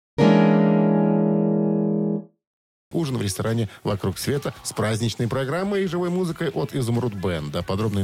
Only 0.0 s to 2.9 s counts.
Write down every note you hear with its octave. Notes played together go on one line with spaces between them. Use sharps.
E3 G#3 A#3 C#4 D4 A#4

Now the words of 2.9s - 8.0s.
ужин в ресторане «Вокруг света» с праздничной программой и живой музыкой от «Изумруд Бенда». Подробная